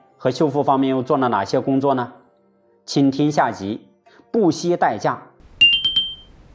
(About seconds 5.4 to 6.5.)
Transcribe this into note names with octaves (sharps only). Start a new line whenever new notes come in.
F7
G7
G7
G7